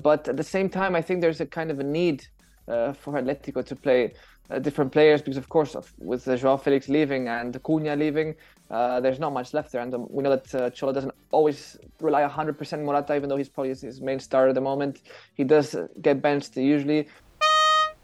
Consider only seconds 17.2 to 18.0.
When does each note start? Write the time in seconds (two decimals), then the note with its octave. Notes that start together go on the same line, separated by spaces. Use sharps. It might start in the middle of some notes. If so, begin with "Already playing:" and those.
17.42 D#5